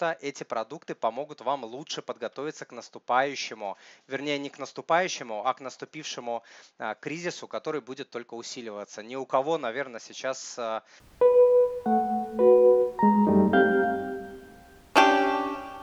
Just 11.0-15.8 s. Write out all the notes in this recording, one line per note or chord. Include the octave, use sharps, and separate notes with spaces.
B4
A3 F#5
F#4 B4
G#3 A#5
F#2 G3 A3 D#4
C4 G4 F5 G6
C#4 D4 G4